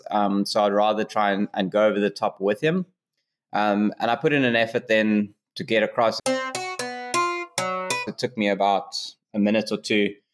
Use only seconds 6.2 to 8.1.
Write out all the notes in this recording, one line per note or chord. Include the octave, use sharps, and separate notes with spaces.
C4
F#4
B3
F4
F#3
B4